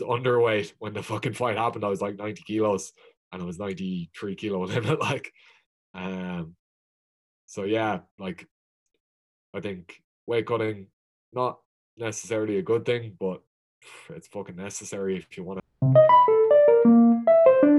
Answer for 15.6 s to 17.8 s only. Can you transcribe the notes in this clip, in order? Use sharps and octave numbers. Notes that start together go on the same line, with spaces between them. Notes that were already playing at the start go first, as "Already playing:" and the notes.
C3
D#5
B5
A4
D5
A#4
A#3
E5
C5
D4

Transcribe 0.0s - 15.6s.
underweight when the fucking fight happened. I was like 90 kilos and I was 93 kilo limit. Like, um, so yeah, like I think weight cutting not necessarily a good thing, but it's fucking necessary if you want